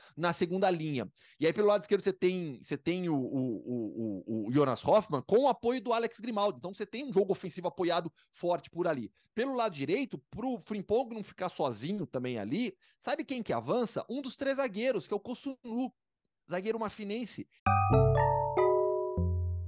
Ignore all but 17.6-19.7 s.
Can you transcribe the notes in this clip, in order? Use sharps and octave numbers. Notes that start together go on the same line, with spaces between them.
G2 F#5 G5 D6 D#6 D#7
A1 G2 C3 A4 E5
D5 A5 A#5
F#4 G#4 D#5 B5
F2